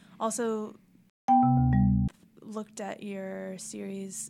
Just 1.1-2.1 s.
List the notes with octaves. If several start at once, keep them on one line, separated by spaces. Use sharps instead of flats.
B3 G5
C3
D2
G3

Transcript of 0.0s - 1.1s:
also